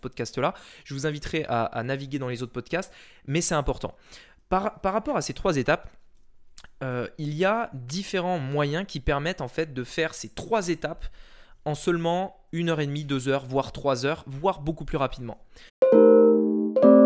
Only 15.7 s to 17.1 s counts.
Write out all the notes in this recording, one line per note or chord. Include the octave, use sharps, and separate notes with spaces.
C5
A3 D#4 G4 A#4
C5
A3 C4 G4 D5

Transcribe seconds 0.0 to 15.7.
podcast-là. Je vous inviterai à, naviguer dans les autres podcasts, mais c'est important. Par, rapport à ces trois étapes, euh, il y a différents moyens qui permettent en fait de faire ces trois étapes en seulement une heure et demie, deux heures, voire trois heures, voire beaucoup plus rapidement.